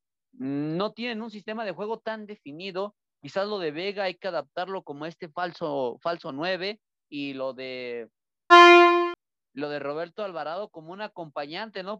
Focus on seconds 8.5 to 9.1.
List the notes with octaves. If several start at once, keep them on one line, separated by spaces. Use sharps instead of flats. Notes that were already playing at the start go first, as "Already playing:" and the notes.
Already playing: F4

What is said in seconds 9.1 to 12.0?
lo de Roberto Alvarado como un acompañante, ¿no?